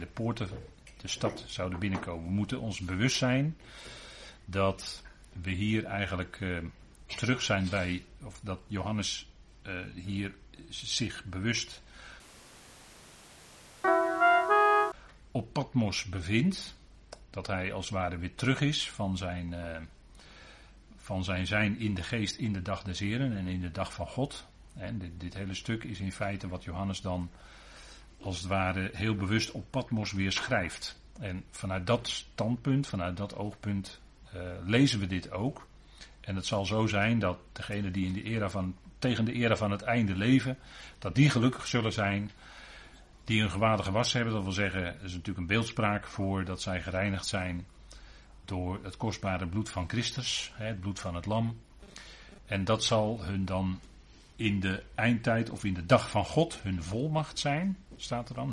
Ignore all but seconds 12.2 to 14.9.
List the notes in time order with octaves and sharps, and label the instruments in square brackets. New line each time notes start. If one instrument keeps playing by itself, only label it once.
[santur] E4 F#4
[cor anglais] F5
G#4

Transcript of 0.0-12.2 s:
de poorten de stad zouden binnenkomen. We moeten ons bewust zijn dat we hier eigenlijk uh, terug zijn bij, of dat Johannes uh, hier zich bewust